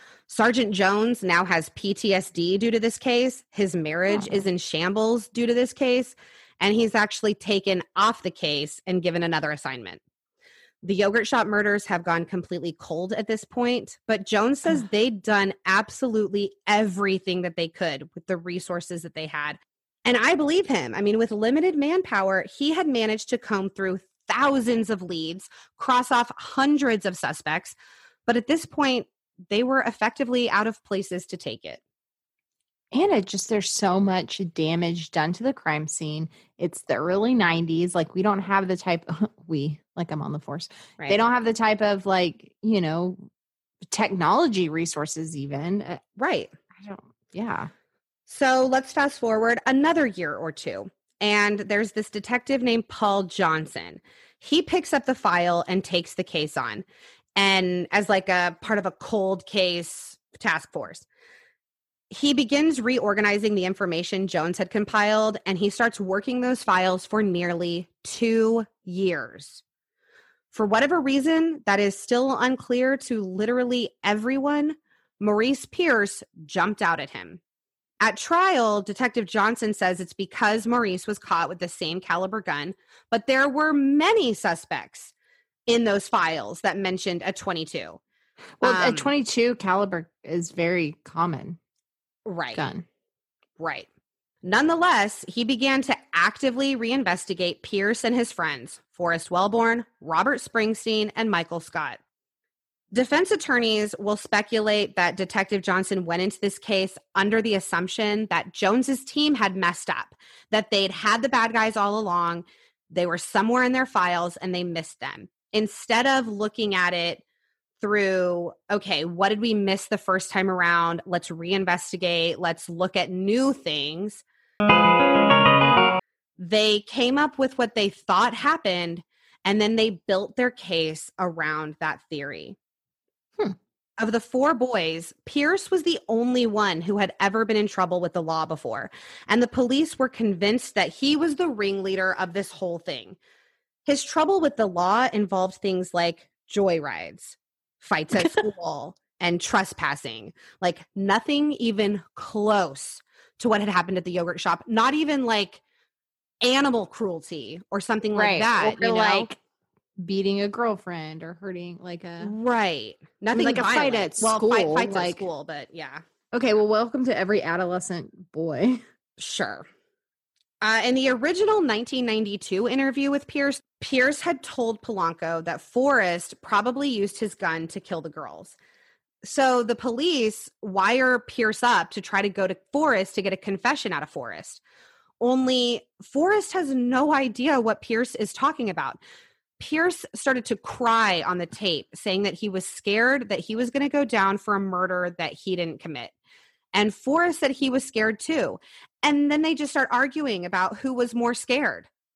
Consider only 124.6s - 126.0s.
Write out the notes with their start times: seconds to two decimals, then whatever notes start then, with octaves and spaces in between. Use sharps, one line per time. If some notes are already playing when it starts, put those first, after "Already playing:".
Already playing: G#3
124.69 F3 G#4 B4
124.84 F3
125.00 C#4
125.15 G#3
125.30 C#3 A#4 C#5
125.46 C#3 B4 D#5
125.61 A#3 G#4 B4
125.76 F#3 F#4 A#4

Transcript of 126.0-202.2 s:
They came up with what they thought happened and then they built their case around that theory. Hmm. Of the four boys, Pierce was the only one who had ever been in trouble with the law before, and the police were convinced that he was the ringleader of this whole thing. His trouble with the law involved things like joyrides, fights at school, and trespassing. Like nothing even close to what had happened at the yogurt shop, not even like animal cruelty or something like that. Or you know? like beating a girlfriend or hurting like a right. Nothing like a fight violent. at well, fight, school, fights like- at school, but yeah. Okay, well welcome to every adolescent boy. Sure. Uh, in the original 1992 interview with Pierce, Pierce had told Polanco that Forrest probably used his gun to kill the girls. So the police wire Pierce up to try to go to Forrest to get a confession out of Forrest. Only Forrest has no idea what Pierce is talking about. Pierce started to cry on the tape, saying that he was scared that he was going to go down for a murder that he didn't commit. And Forrest said he was scared too. And then they just start arguing about who was more scared.